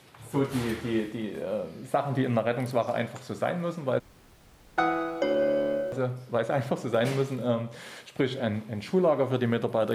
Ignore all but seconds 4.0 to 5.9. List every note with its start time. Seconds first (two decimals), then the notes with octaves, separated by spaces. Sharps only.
4.78 E3 F#5 D#6
5.22 D2 C#5